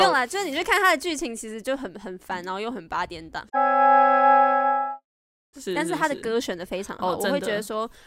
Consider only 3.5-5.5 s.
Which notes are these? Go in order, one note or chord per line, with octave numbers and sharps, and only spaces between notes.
C4 C#5 E5 G#5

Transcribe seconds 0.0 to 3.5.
不用啦，就是你去看它的剧情，其实就很很烦，然后又很八点档。